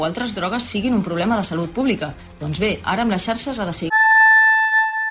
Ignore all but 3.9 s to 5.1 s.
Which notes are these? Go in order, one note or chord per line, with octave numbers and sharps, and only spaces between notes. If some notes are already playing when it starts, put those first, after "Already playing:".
A5